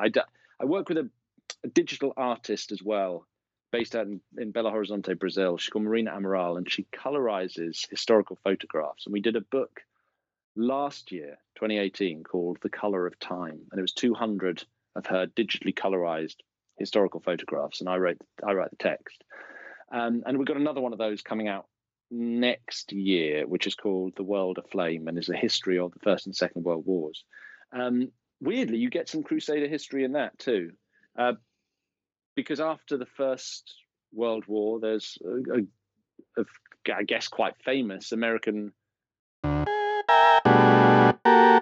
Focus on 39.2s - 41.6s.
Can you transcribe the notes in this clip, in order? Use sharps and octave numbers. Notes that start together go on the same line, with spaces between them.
D2
G#4
A#4 E5 G5 G#5 A#5
B2 G3 A3 D4 F#4 G#4
A#3 F#4 G4 A4 A#4